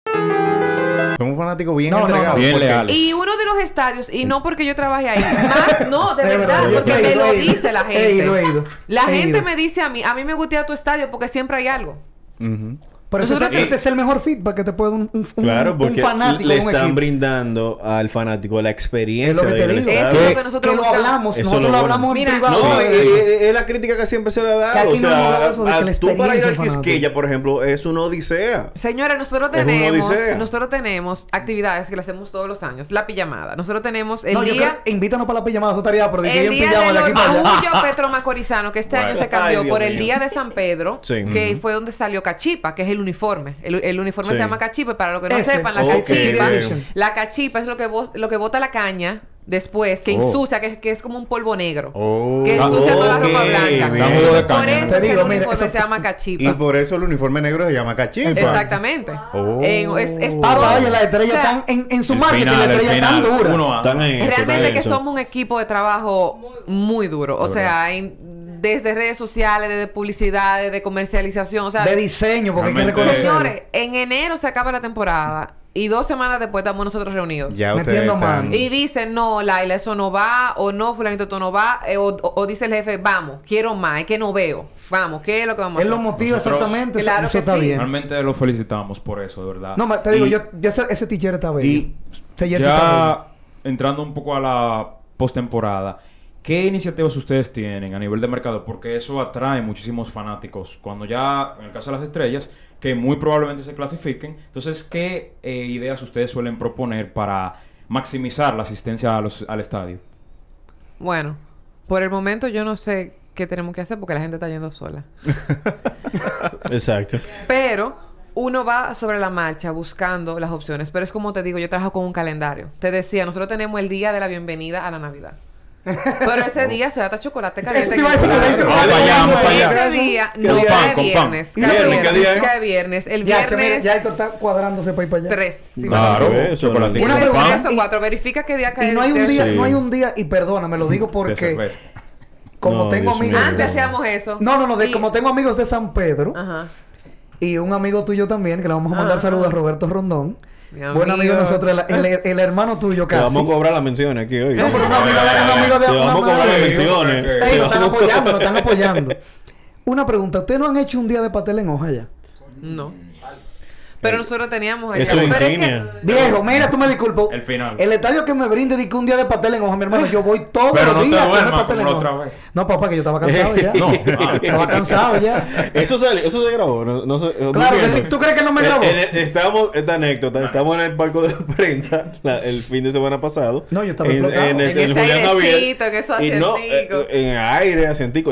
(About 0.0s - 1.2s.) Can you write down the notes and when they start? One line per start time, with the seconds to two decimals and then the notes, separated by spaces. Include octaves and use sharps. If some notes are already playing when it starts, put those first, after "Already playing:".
0.06 A4
0.14 E3 G#4
0.30 E3 G4
0.45 G2 G#4
0.61 G2 B4
0.77 E3 C5
0.93 E3
0.99 E5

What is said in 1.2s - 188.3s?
Somos fanáticos bien No, no, entregados. no. Bien porque- leales. Y uno de los estadios, y no porque yo trabaje ahí, más, no, de, De verdad, porque he me ido, lo he dice la He gente. ido, he ido. La He gente ido. me dice a mí, a mí me gustea tu estadio porque siempre hay algo. Por eso Nosotros- ese, ese es el mejor feedback que te puede un, un, Claro, un porque fanático le están equipo. brindando al fanático la experiencia Es lo que de te ir al digo. Eso estadio. es lo que nosotros que lo hablamos, Eso nosotros es lo lo hablamos bueno. en Mira, privado. No, de es, eso. es- es la crítica que siempre se le ha Que dado. aquí O no sea, de eso, de que a- la tú para ir al. Quisqueya, por ejemplo, es una odisea. Señores, nosotros Es una tenemos, odisea. nosotros tenemos actividades que las hacemos todos los años. La pijamada. Nosotros tenemos el no, yo día... creo, invítanos para la pijamada, eso estaría, pero que El día pijama de aquí para Petro Macorizano, que este año se cambió por el día de San Pedro, que fue donde salió Cachipa, que es el uniforme. El, el uniforme Sí. se llama Cachipa, para los que no Ese. sepan, la cachipa. La cachipa es lo que, vo- lo que bota la caña Después, que Oh. ensucia, que, que es como un polvo negro. Oh. Que ensucia toda la ropa blanca. bien. Por caña. eso Te digo, el mira, uniforme eso- se llama Y por eso el uniforme negro se llama cachipa. Exactamente. Oh. En- es, es Ah, todo. vaya, la estrella O sea, tan en, en su El marketing, final, la el estrella tan final, dura. uno a- Están en eso, Realmente están en que eso. somos un equipo de trabajo muy duro. O sea, en- desde redes sociales, desde publicidad, desde comercialización. O sea, de diseño, porque hay que reconocerlo. señores, en enero se acaba la temporada y dos semanas después estamos nosotros reunidos. Ya ustedes Metiendo están... Y dicen, no, Laila, eso no va, o no, fulanito, tú no va, eh, o, o- o dice el jefe, vamos, quiero más, es que no veo, vamos, ¿qué es lo que vamos a Él hacer? lo motiva Nosotros- exactamente. eso- Claro eso que está sí. bien. Realmente lo felicitamos por eso, de verdad. No, te digo, Y- yo, yo ese, ese teacher está bello. Y jersey está ya entrando un poco a la postemporada, ¿qué iniciativas ustedes tienen a nivel de mercado? Porque eso atrae muchísimos fanáticos. Cuando ya, en el caso de las estrellas, que muy probablemente se clasifiquen, entonces, ¿qué eh, ideas ustedes suelen proponer para maximizar la asistencia a los- al estadio? Bueno, por el momento yo no sé qué tenemos que hacer porque la gente está yendo sola. Exacto. Pero uno va sobre la marcha buscando las opciones. Pero es como te digo, yo trabajo con un calendario. Te decía, nosotros tenemos el día de la bienvenida a la Navidad. Pero ese día se da chocolate caliente. Vamos para allá, vamos para allá. Ese día ¿Qué no cae viernes. ¿Qué Cae viernes? El viernes ya esto está cuadrándose para ir para allá. 3. Claro, chocolate Una pregunta. Tres cuatro. Verifica qué día cae Y no hay un el- día, Sí. no hay un día, y perdóname, lo digo porque como No, tengo Dios amigos. Antes hacíamos eso. No, no, no, como tengo amigos de San Pedro Ajá. Y un amigo tuyo también, que le vamos a mandar Ajá. saludos a Roberto Rondón. Buen amigo de nosotros, el, el- el hermano tuyo Te casi. vamos a cobrar las menciones aquí hoy. No, pero un amigo de un amigo de Te vamos a cobrar las menciones. Ey, Te nos están apoyando, nos están apoyando. Una pregunta, ¿ustedes no han hecho un día de pastel en hoja ya? No. Pero nosotros teníamos el Es su Pero es que- insignia. Viejo, mira, tú me disculpo. El final. El estadio que me brinde di que un día de pastel en hoja, mi hermano, yo voy todos Pero los no te días a comer duermas pastel en como la hoja. otra vez. No, papá, que yo estaba cansado ya. No, ah. Estaba cansado ya. Eso se, eso se grabó. No, no se- no Claro que entiendo. sí. ¿Tú crees que no me Eh, grabó? en el- estábamos, esta anécdota, estábamos en el palco de prensa la- el fin de semana pasado. No, yo estaba en, explotado. en, el- En en ese Julián Javier. airecito, en eso Y no, eh, en aire, asientico.